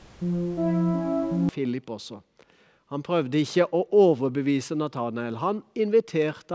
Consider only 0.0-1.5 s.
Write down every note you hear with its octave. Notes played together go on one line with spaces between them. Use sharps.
F3
E4
C#4
F3